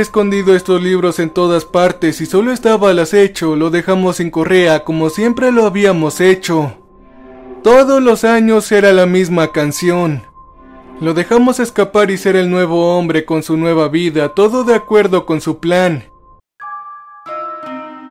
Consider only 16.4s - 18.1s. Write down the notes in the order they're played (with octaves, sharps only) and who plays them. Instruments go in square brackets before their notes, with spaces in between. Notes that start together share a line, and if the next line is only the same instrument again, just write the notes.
[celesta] G#5 D6 G#6
[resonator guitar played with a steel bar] E4 F4 D#5 [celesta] E6
[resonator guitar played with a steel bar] C4 D#4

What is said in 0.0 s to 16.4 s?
escondido estos libros en todas partes y solo estaba al acecho, lo dejamos sin correa como siempre lo habíamos hecho. Todos los años era la misma canción. Lo dejamos escapar y ser el nuevo hombre con su nueva vida, todo de acuerdo con su plan.